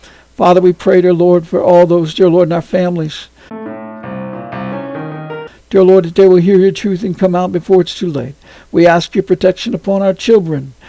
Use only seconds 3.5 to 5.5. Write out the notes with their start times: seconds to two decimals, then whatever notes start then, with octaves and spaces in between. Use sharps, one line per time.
3.51 A3
3.66 A2
4.03 C2
4.33 A#2
4.52 C2
4.72 C#4
4.95 D#3
5.12 D#3
5.30 A#4